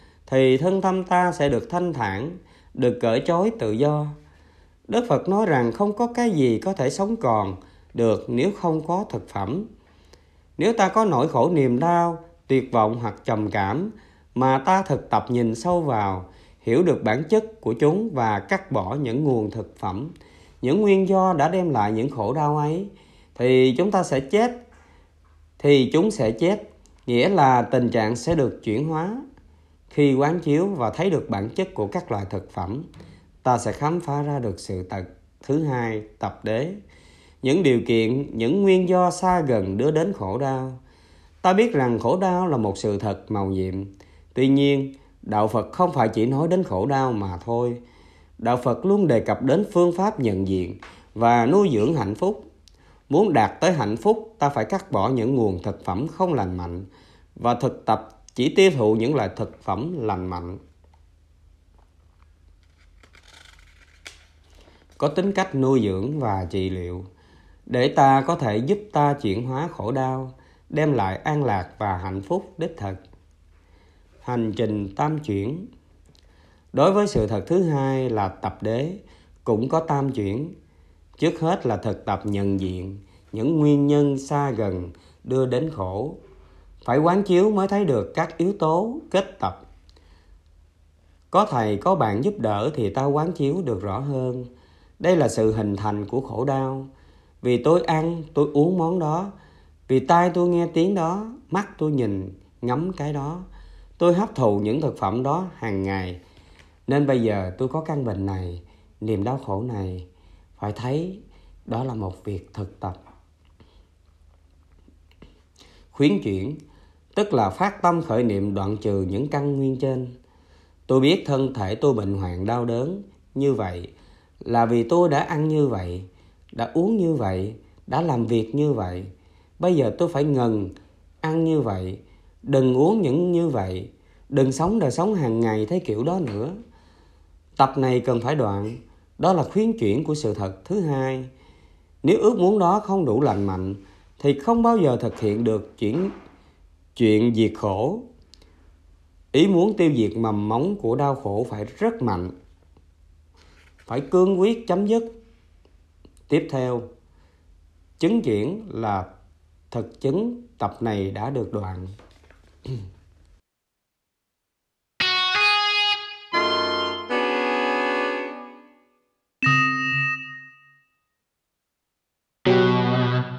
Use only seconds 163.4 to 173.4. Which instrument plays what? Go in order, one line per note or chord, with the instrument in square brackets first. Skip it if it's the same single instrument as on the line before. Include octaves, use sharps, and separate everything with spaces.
[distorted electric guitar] F#4
G#4
[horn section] F#2 A3 D#4 F4 C6
B3 C#4 D4 F#4 G#4
[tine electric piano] C#3 C4 [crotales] D#6 A#6 E7
[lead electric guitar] B2 [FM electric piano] F#3 G4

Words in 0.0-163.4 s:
thì thân tâm ta sẽ được thanh thản, được cởi trói tự do. Đức phật nói rằng không có cái gì có thể sống còn được nếu không có thực phẩm. Nếu ta có nỗi khổ niềm đau, tuyệt vọng hoặc trầm cảm, mà ta thực tập nhìn sâu vào, hiểu được bản chất của chúng và cắt bỏ những nguồn thực phẩm những nguyên do đã đem lại những khổ đau ấy, thì chúng ta sẽ chết. Thì chúng sẽ chết, nghĩa là tình trạng sẽ được chuyển hóa. Khi quán chiếu và thấy được bản chất của các loại thực phẩm, ta sẽ khám phá ra được sự thật. Thứ hai, tập đế. Những điều kiện, những nguyên do xa gần đưa đến khổ đau. Ta biết rằng khổ đau là một sự thật màu nhiệm. Tuy nhiên, đạo phật không phải chỉ nói đến khổ đau mà thôi đạo phật luôn đề cập đến phương pháp nhận diện và nuôi dưỡng hạnh phúc. Muốn đạt tới hạnh phúc, ta phải cắt bỏ những nguồn thực phẩm không lành mạnh và thực tập chỉ tiêu thụ những loại thực phẩm lành mạnh. Có tính cách nuôi dưỡng và trị liệu, để ta có thể giúp ta chuyển hóa khổ đau, đem lại an lạc và hạnh phúc đích thực. Hành trình tam chuyển đối với sự thật thứ hai là tập đế cũng có tam chuyển. Trước hết là thực tập nhận diện những nguyên nhân xa gần đưa đến khổ. Phải quán chiếu mới thấy được các yếu tố kết tập. Có thầy, có bạn giúp đỡ thì ta quán chiếu được rõ hơn. Đây là sự hình thành của khổ đau. Vì tôi ăn, tôi uống món đó. Vì tai tôi nghe tiếng đó, mắt tôi nhìn, ngắm cái đó. Tôi hấp thụ những thực phẩm đó hàng ngày nên bây giờ tôi có căn bệnh này, niềm đau khổ này, phải thấy đó là một việc thực tập. Khuyến chuyển, tức là phát tâm khởi niệm đoạn trừ những căn nguyên trên. Tôi biết thân thể tôi bệnh hoạn, đau đớn như vậy, là vì tôi đã ăn như vậy, đã uống như vậy, đã làm việc như vậy. Bây giờ tôi phải ngừng ăn như vậy, đừng uống những như vậy, đừng sống đời sống hàng ngày thấy kiểu đó nữa tập này cần phải đoạn. Đó là khuyến chuyển của sự thật thứ hai. Nếu ước muốn đó không đủ lành mạnh, thì không bao giờ thực hiện được chuyển, chuyện diệt khổ. Ý muốn tiêu diệt mầm móng của đau khổ phải rất mạnh. Phải cương quyết chấm dứt. Tiếp theo, chứng chuyển là thực chứng tập này đã được đoạn.